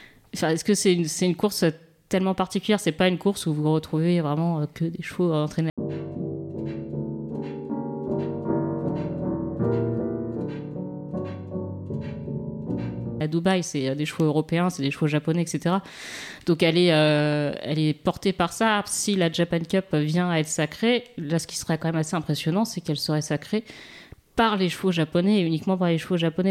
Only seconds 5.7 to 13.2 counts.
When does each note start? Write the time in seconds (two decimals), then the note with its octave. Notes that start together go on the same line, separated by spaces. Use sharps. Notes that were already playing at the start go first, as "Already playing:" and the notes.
5.78 G1 F#2 E3 G3
6.15 G1 F#2 E3 G3
6.54 D2 C#3 E3 B3
6.93 D2 C#3 E3 B3
7.30 D3 A#3 C#4 G4
7.69 D3 A#3 C#4 G4
8.07 G1 F#2 E3 G3 A#3
8.45 G1 F#2 E3 G3 A#3
8.84 E1 E2 D3 F#3
9.22 E1 E2 D3 F#3
9.59 A#2 G3 B3 E4 A#4
9.98 A#2 G3 B3 E4 A#4
10.36 D3 F#3 B3
10.75 D3 F#3 B3
11.13 G2 F#3 B3 F#4 C#5
11.51 G2 F#3 B3 F#4 C#5
11.89 E1 D2 C#3
12.27 E1 D2 C#3
12.67 B1 A#2 F#3 B3 D4
13.05 A#2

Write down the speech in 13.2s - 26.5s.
à Dubaï. C'est euh, des chevaux européens, c'est des chevaux japonais, etc. Donc, elle est, euh, elle est portée par ça. Si la Japan Cup vient à être sacrée, là, ce qui serait quand même assez impressionnant, c'est qu'elle serait sacrée par les chevaux japonais et uniquement par les chevaux japonais.